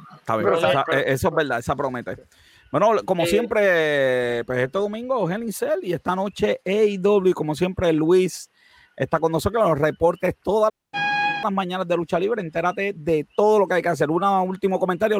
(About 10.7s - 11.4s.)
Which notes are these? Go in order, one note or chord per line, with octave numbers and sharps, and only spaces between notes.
G#5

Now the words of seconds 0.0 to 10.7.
Está bien, eh, eso es verdad, esa promete. Bueno, como siempre, pues este domingo Cell y esta noche AEW, como siempre Luis está con nosotros los reportes todas